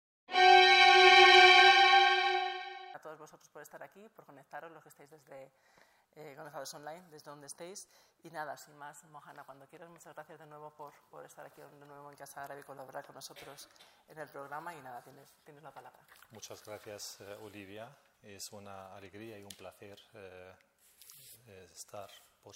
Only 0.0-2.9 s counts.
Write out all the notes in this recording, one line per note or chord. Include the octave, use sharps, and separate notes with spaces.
F#4 G5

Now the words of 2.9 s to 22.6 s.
a todos vosotros por estar aquí, por conectaros, los que estáis desde eh, online, desde donde estéis. Y nada, sin más, Mohana, cuando quieras, muchas gracias de nuevo por, por estar aquí de nuevo en Casa Árabe y colaborar con nosotros en el programa. Y nada, tienes, tienes la palabra. Muchas gracias, eh, Olivia. Es una alegría y un placer eh, eh, estar por